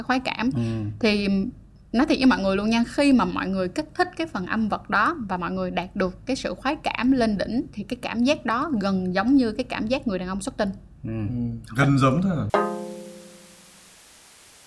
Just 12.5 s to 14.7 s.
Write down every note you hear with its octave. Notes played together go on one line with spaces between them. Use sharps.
F3 G3 G#3